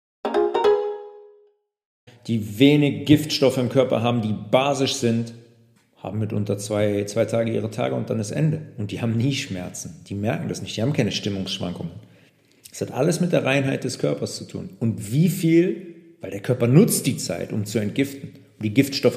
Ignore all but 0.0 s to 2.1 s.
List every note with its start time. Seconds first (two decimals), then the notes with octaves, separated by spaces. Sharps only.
0.25 A#3 C#4
0.34 F4 G#4
0.54 F#4 A#4
0.64 G#4 B4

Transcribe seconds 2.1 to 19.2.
die wenig Giftstoffe im Körper haben, die basisch sind, haben mitunter zwei, zwei Tage ihre Tage und dann ist Ende. Und die haben nie Schmerzen. Die merken das nicht. Die haben keine Stimmungsschwankungen. Es hat alles mit der Reinheit des Körpers zu tun. Und wie viel, weil der Körper nutzt die Zeit, um zu entgiften, um die Giftstoffe